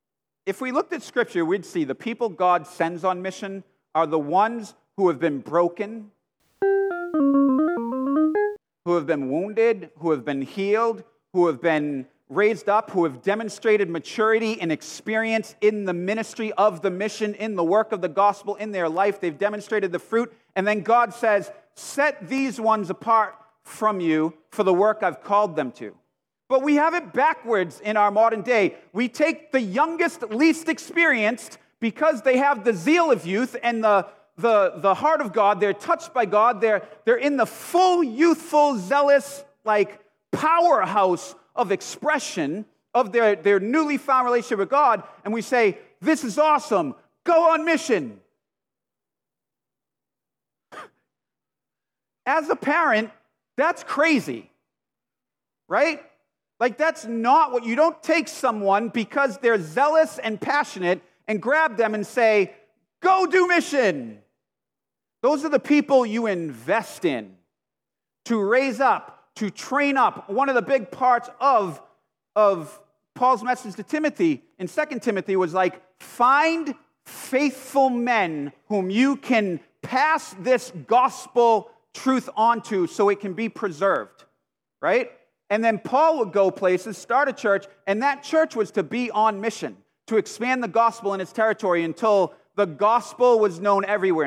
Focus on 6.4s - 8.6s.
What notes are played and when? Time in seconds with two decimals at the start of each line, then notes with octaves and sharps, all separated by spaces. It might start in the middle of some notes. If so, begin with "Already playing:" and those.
6.62 G4
6.91 F4
7.14 D#4
7.20 C#4
7.34 C#4
7.49 C4
7.59 D#4
7.68 F4
7.77 A#3
7.92 C4
8.06 C#4
8.16 D#4
8.35 G#4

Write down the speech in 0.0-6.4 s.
if we looked at Scripture, we'd see the people God sends on mission are the ones who have been broken,